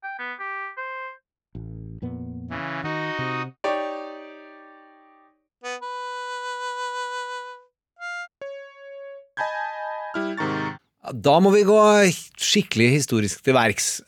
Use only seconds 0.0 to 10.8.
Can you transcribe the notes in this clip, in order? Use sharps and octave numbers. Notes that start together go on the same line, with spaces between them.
G5
B3
G4
C5
A1
F2 A#2 B3
C#3 E3
D#3 D#4 F#4 D#5
C3
D#4 G4 C#5 D5
B3
B4
F5
C#5
D#5 G#5 A5 B5 G6 G#6
G3 E4 F6
G#2 C3 D#3 A#5 C#6 A6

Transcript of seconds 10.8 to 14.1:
Da må vi gå skikkelig historisk til verks,